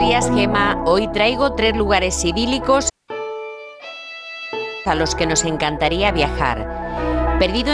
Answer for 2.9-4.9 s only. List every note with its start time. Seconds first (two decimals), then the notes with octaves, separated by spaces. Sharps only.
3.10 A4 D5
3.82 E5
4.53 A4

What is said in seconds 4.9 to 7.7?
a los que nos encantaría viajar. Perdido